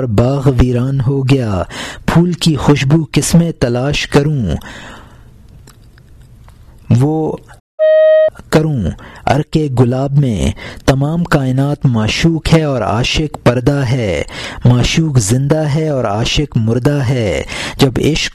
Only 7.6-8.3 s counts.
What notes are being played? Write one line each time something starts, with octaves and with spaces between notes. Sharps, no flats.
D#5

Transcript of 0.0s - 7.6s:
باغ ویران ہو گیا، پھول کی خوشبو کس میں تلاش کروں؟ وہ